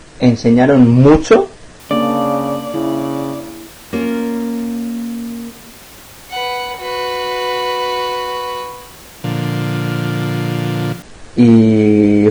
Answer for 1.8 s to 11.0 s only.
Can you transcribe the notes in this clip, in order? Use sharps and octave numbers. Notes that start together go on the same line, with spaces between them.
C#3 A#3 D4 D5
C#3 E4
A#3 C#4 F4 A#4
B4 F#5
F#4 B4
A#2 D3 F3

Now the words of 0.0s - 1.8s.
enseñaron mucho